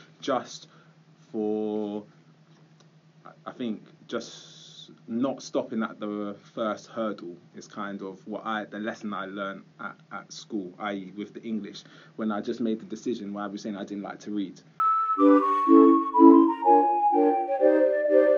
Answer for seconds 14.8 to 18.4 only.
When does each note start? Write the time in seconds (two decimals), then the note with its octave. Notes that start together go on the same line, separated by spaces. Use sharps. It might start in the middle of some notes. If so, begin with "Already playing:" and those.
Already playing: E6
15.18 D4 G4 B4 D6
15.33 D6
15.42 C#6
15.67 C#4 E4 A4
16.14 C#4 E4 A4 B5
16.30 C6
16.48 A#5
16.63 D4 F4 A#4 C#5 G#5
17.11 D4 F4 A#4 C#5 G5
17.47 C#5
17.60 D#4 G4 C5 D5
18.03 D#5
18.07 D#4 G4 C5 D5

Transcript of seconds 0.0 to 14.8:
just for I- think just not stopping at the first hurdle is kind of what I the lesson I learned at, at school, i.e. with the English, when I just made the decision where I was saying I didn't like to read.